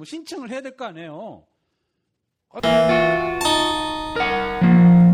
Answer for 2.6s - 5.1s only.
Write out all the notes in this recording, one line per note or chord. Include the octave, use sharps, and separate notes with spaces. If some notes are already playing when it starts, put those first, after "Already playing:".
E3 A#3
F4 F#4
D#4 A5
A#4 F#5
F3 A#3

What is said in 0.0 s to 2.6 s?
뭐 신청을 해야 될거 아니에요. 아,